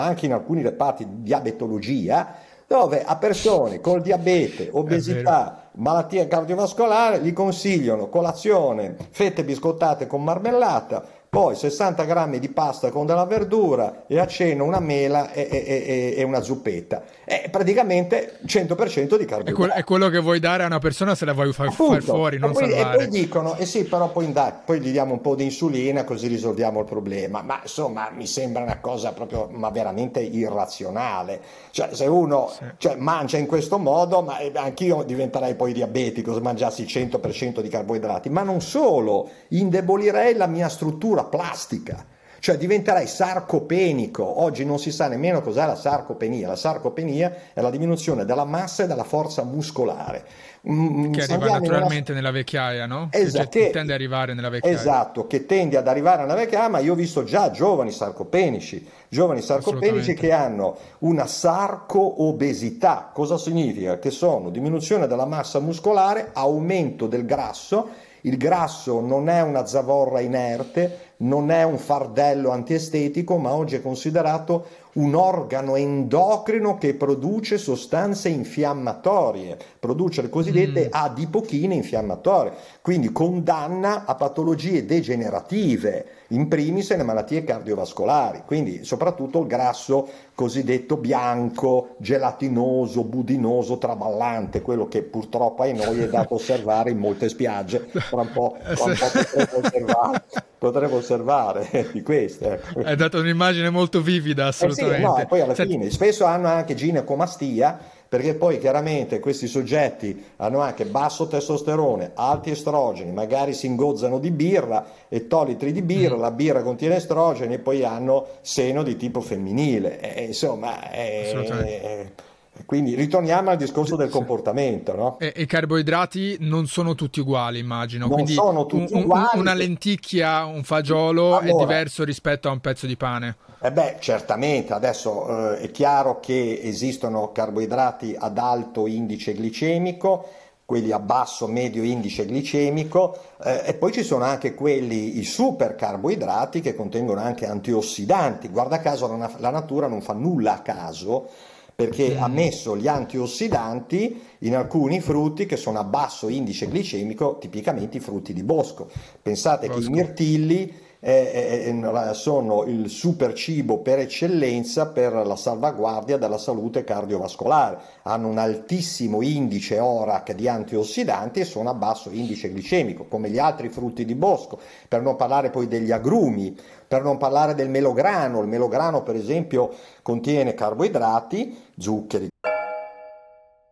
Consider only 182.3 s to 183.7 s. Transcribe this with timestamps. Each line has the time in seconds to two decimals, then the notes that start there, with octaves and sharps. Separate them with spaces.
182.44 B4 D#5 G#5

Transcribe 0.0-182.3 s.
anche in alcuni reparti di diabetologia, dove a persone col diabete, obesità, malattia cardiovascolare gli consigliano colazione, fette biscottate con marmellata, poi 60 grammi di pasta con della verdura e a cena una mela e, e, e una zuppetta. È praticamente 100% di carboidrati. È, quello, è quello che vuoi dare a una persona se la vuoi far, far fuori, non e poi, salvare. E poi dicono, eh sì, però poi, dai, poi gli diamo un po' di insulina così risolviamo il problema. Ma insomma, mi sembra una cosa proprio, ma veramente irrazionale. Cioè, se uno sì. cioè, mangia in questo modo, ma anch'io diventerei poi diabetico se mangiassi il 100% di carboidrati. Ma non solo, indebolirei la mia struttura struttura plastica, cioè diventerai sarcopenico. Oggi non si sa nemmeno cos'è la sarcopenia. La sarcopenia è la diminuzione della massa e della forza muscolare. Mm, che arriva naturalmente una... nella vecchiaia, no? Esatto, che, che tende ad arrivare nella vecchiaia. Esatto, che tende ad arrivare nella vecchiaia, ma io ho visto già giovani sarcopenici, giovani sarcopenici che hanno una sarco-obesità. Cosa significa? Che sono diminuzione della massa muscolare, aumento del grasso il grasso non è una zavorra inerte, non è un fardello antiestetico, ma oggi è considerato un organo endocrino che produce sostanze infiammatorie, produce le cosiddette mm. adipochine infiammatorie, quindi condanna a patologie degenerative, in primis le malattie cardiovascolari, quindi soprattutto il grasso cosiddetto bianco, gelatinoso, budinoso, traballante, quello che purtroppo ai noi è dato osservare in molte spiagge, tra un po', tra un po potremo osservare potremmo osservare di queste. Ecco. Dato un'immagine molto vivida, assolutamente. Eh sì, no, poi alla Senti... fine, spesso hanno anche ginecomastia, perché poi chiaramente questi soggetti hanno anche basso testosterone, alti estrogeni, magari si ingozzano di birra, ettolitri di birra, mm. la birra contiene estrogeni e poi hanno seno di tipo femminile. E, insomma, è, quindi ritorniamo al discorso del comportamento. No? E, i carboidrati non sono tutti uguali, immagino. Non Quindi sono tutti un, uguali. Una lenticchia, un fagiolo allora, è diverso rispetto a un pezzo di pane. Eh beh, certamente, adesso eh, è chiaro che esistono carboidrati ad alto indice glicemico, quelli a basso medio indice glicemico eh, e poi ci sono anche quelli, i super carboidrati che contengono anche antiossidanti. Guarda caso la, la natura non fa nulla a caso perché ha messo gli antiossidanti in alcuni frutti che sono a basso indice glicemico, tipicamente i frutti di bosco. Pensate bosco. che i mirtilli eh, eh, sono il super cibo per eccellenza per la salvaguardia della salute cardiovascolare. Hanno un altissimo indice ORAC di antiossidanti e sono a basso indice glicemico, come gli altri frutti di bosco, per non parlare poi degli agrumi per non parlare del melograno. Il melograno, per esempio, contiene carboidrati, zuccheri